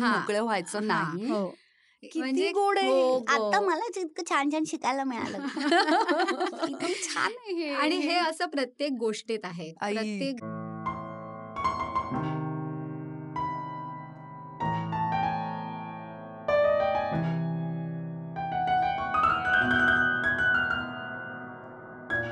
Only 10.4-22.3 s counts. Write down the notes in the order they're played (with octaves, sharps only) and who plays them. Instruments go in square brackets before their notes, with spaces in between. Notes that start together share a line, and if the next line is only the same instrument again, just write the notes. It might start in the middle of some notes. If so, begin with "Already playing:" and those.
Already playing: [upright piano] A2 E3
C6
C#6
C6
C6
C6
C3 D#3
B5
A2 E3 A#5
A5
G5
G#5
D5
D#5
G5
G#5
C3 E3
G5
F#5
F#5
G5
C#6
D#6
E6
F6
F#6
G6
B2 F#6
G6
F#6
G6
F#6
G#6
F#6
F6
F6
A#2 G#6